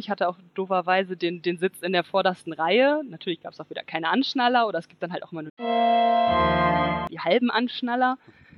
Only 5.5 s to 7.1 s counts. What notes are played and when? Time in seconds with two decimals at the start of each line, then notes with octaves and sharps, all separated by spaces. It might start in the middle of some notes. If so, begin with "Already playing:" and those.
5.61 A#3 C5 E5
6.28 D#2 F3 C6
6.65 D4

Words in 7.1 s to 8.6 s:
die halben Anschnaller.